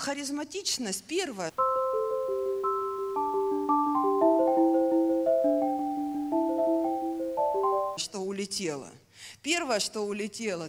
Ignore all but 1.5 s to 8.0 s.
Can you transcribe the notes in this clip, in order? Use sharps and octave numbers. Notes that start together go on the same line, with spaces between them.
C5 C6 E6
C5
A4
C5
G4
G4
G4 C6 E6
G4
G4
D4 A5 D6
G4
D4
D4 A5 D6
D4
G5 C6
G4
E4 E5 A5
C5
G5
E4
C5
E4
C5
C5 E5
D4 E5
D4 G5
D4 G5
D4
D4
E4 E5 A5
C5
E5 A5
E4
C5 G5
E4
C5
D5 E5 A5
G4
G5 C6
D5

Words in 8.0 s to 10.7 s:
что улетело, Первое, что улетело,